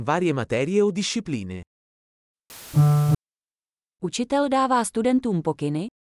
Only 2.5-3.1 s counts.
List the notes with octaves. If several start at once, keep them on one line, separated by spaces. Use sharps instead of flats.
D3